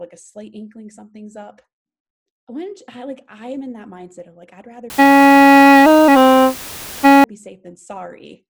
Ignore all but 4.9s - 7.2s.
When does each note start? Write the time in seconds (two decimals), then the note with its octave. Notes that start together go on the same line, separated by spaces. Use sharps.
4.99 C#4
5.86 D#4
6.08 C#4
6.16 C4
7.04 C#4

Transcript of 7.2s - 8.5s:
be safe than sorry.